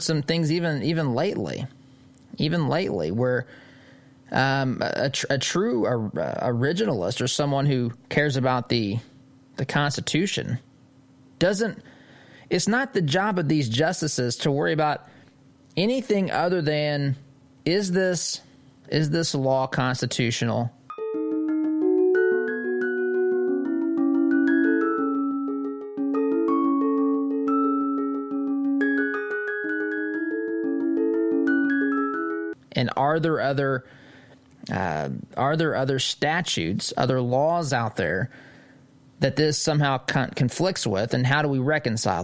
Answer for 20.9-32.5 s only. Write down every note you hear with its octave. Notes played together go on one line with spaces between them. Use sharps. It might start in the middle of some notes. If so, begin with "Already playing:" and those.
Already playing: D#6
A4
D#4
D#4
D#4
D#4
F#4
F#4
A4 F#6
B3
B3 G#6
F#4
B3 F#6
F#4
F#4
B3
C#4
E4
E4
C#4
E4
C#4 F#6
E4 G#6
A4 F#6
G#4 E6
C#4
C#4
C#4
G#4
G#4
G#4
C#4
A4 D#6
E4
C#4 C#6
C#4
A4
C#4
C#4
A4
C#4 E6
G#4
C#4
G#4
G#4
C#4
C#4
C#4
G#4 G#6
G#4 F#6
G#4 D#6
G#4 F#6
G#4 G#6
D#4
F#6
G#4
G#6
D#4
E4 G#6
A4
E4
C#4
E4
A4
E4
C#4
C#4 F#6
C#4
G#6
G#4
E6
G#4
E4 F#6
G#4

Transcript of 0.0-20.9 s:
some things even even lately, even lately, where um, a, a, true originalist or someone who cares about the the Constitution doesn't. It's not the job of these justices to worry about anything other than is this is this law constitutional,